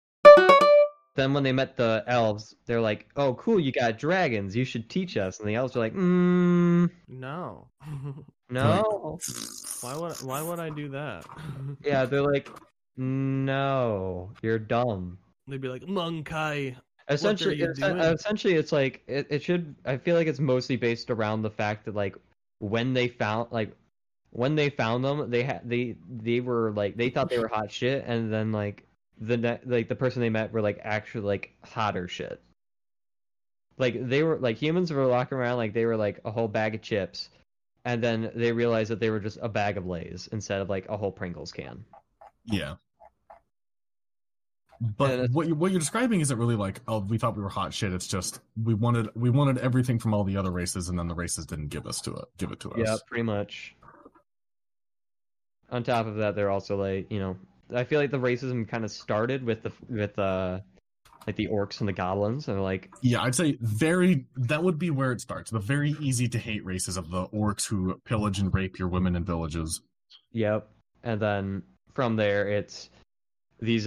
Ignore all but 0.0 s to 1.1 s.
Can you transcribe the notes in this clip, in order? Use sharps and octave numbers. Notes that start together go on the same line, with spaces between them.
D5
F#4
C#5
D5